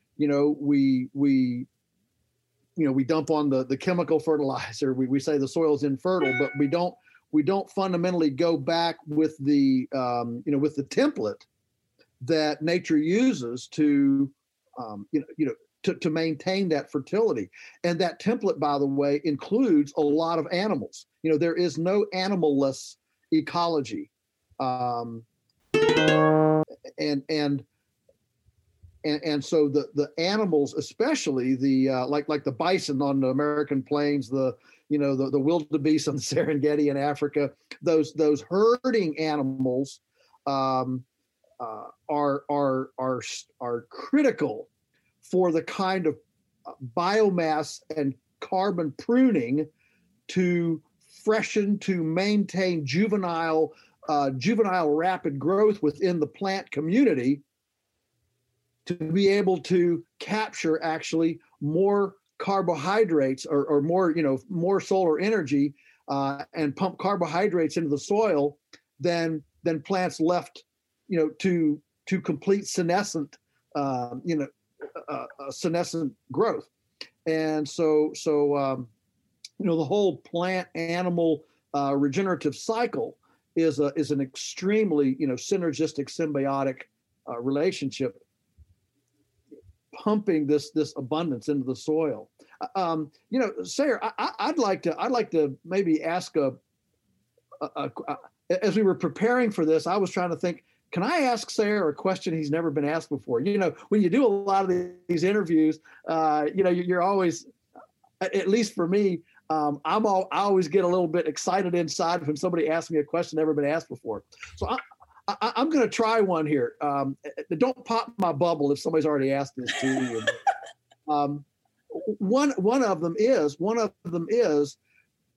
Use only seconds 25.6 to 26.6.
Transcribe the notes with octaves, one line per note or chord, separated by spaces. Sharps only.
A4
A#4
B4
D#3 C5
C#5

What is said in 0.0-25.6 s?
you know, we we you know we dump on the the chemical fertilizer. We we say the soil's infertile, but we don't we don't fundamentally go back with the um, you know with the template that nature uses to um, you know you know to, to maintain that fertility. And that template by the way includes a lot of animals. You know there is no animalless ecology. Um,